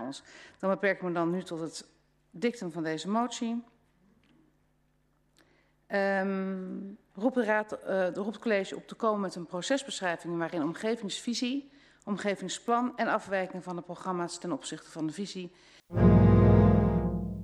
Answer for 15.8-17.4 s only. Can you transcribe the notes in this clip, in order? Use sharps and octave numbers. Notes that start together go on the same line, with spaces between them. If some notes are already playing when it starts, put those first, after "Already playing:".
B1 G#2 E3 F3 G#3 A#3